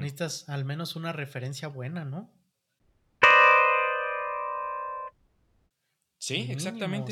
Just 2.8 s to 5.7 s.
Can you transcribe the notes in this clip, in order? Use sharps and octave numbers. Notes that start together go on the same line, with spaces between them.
B4 C5 D5 D#5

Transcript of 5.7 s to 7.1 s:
Sí, Mínimo, exactamente.